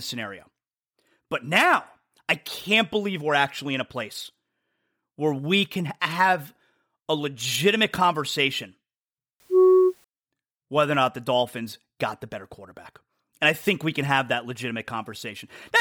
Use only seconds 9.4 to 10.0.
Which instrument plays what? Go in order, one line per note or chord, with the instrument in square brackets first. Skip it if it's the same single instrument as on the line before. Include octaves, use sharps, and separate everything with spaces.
[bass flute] F#4